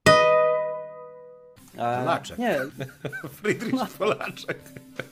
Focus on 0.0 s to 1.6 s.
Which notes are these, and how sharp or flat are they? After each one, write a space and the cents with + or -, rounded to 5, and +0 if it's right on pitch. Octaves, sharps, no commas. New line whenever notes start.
B4 +0 D#5 +0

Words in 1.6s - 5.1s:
A, Polaczek. Nie, Friedrich Polaczek.